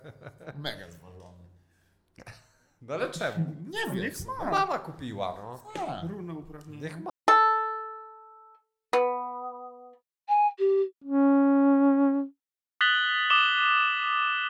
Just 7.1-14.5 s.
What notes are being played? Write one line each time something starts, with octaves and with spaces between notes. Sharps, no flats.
A4
B3
G#5
G4
C#4
D#6 F#6 A6 B6 F#7 G7
D6 D#6 E7 G7